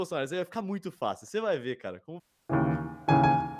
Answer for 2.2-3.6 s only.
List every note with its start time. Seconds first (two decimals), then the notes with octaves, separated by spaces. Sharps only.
2.49 D#2 C#3 E3
3.08 D#2 C#3 E3 G#5
3.24 G#5